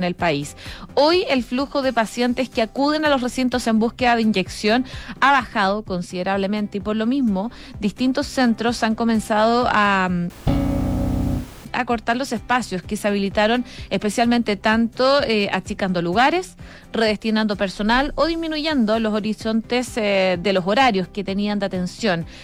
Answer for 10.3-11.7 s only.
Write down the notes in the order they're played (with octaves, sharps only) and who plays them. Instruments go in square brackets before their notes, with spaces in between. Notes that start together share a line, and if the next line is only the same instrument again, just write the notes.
[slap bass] F#1 B1 F#3 C#4